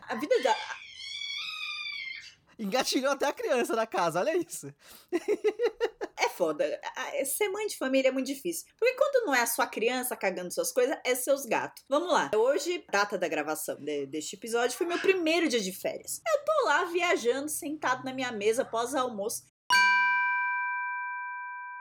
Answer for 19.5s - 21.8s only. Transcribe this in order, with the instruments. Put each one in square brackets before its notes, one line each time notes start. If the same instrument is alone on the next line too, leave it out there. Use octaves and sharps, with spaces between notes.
[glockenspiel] B5 G6 D7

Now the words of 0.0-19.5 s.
A vida da. Engatilhou até a criança na casa, olha isso. é foda. Ser mãe de família é muito difícil. Porque quando não é a sua criança cagando suas coisas, é seus gatos. Vamos lá. Hoje, data da gravação de, deste episódio, foi meu primeiro dia de férias. Eu tô lá viajando, sentado na minha mesa pós-almoço.